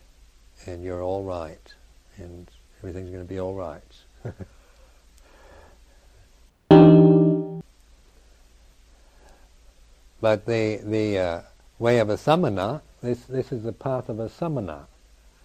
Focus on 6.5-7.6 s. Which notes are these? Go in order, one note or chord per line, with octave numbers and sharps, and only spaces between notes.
E3 D4 D#4 G4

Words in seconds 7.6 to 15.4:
but the the uh, way of a samana, this this is the path of a samana,